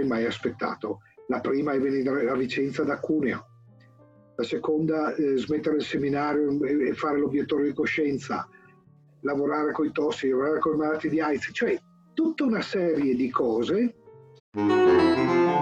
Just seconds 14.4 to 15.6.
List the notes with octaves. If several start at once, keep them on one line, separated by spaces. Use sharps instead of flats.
G#2
F#4
F2
E4
C3
F3
D3